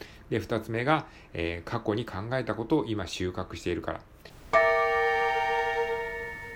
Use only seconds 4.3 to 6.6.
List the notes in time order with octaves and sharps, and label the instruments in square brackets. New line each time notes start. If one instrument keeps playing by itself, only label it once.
[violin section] A#4 [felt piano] E5 D6 [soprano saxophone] G5 [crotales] A6 A#6 C#7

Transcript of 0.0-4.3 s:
で、2つ目が、えー、過去に考えたことを今収穫しているから。